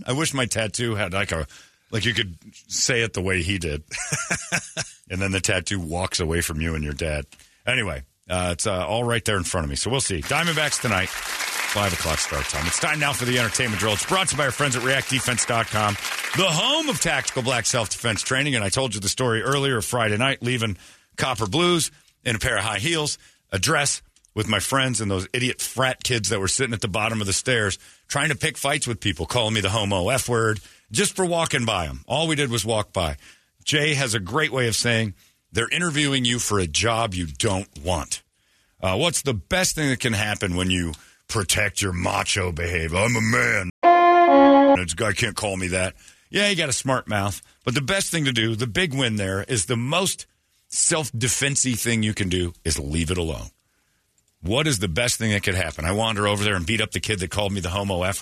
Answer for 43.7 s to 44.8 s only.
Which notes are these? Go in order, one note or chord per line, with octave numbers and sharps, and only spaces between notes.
F4
C#4